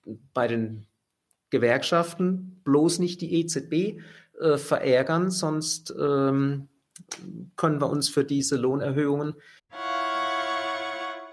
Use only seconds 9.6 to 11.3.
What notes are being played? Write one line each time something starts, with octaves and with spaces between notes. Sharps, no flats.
E4 F4 C#5 F5 F#5 C#6